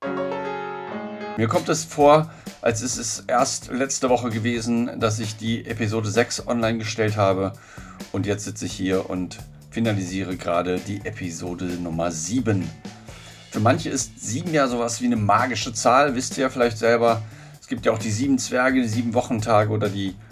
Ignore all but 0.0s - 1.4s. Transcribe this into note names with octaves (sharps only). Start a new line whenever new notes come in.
C#3 F#3 C#5
C#5
A4
G#4
A2 G#3
G#4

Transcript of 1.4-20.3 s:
Mir kommt es vor, als ist es erst letzte Woche gewesen, dass ich die Episode 6 online gestellt habe. Und jetzt sitze ich hier und finalisiere gerade die Episode Nummer 7. Für manche ist 7 ja sowas wie eine magische Zahl, wisst ihr ja vielleicht selber. Es gibt ja auch die sieben Zwerge, die sieben Wochentage oder die